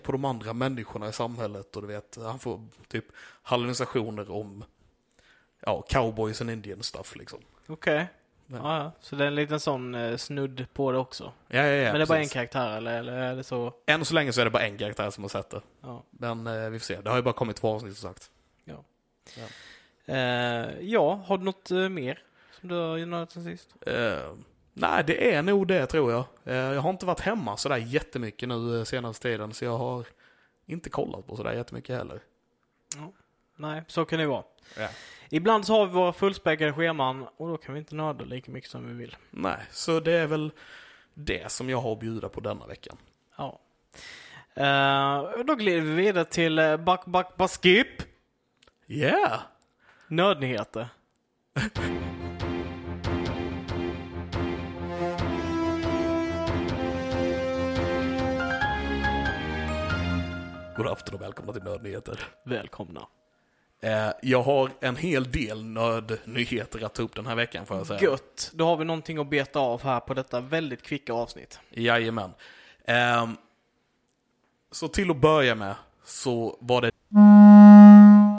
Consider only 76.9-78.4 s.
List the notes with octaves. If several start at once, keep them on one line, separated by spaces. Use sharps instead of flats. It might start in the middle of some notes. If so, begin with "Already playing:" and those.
G#3